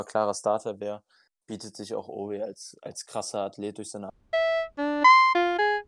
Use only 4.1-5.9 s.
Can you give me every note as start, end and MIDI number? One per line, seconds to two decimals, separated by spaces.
4.33 4.62 76
4.78 5.01 62
5.04 5.32 84
5.35 5.55 65
5.58 5.77 68